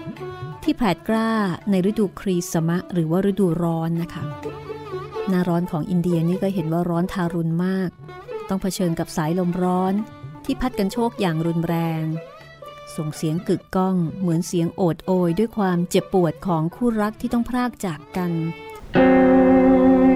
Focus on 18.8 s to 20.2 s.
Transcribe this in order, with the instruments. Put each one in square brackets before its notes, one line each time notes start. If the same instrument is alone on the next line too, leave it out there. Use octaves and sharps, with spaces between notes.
[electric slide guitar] F#3 C4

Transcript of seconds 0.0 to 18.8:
ที่แผดกล้าในฤดูครีสมะหรือว่าฤดูร้อนนะคะหน้าร้อนของอินเดียนี่ก็เห็นว่าร้อนทารุณมากต้องเผชิญกับสายลมร้อนที่พัดกันโชกอย่างรุนแรงส่งเสียงกึกก้องเหมือนเสียงโอดโอยด้วยความเจ็บปวดของคู่รักที่ต้องพรากจากกัน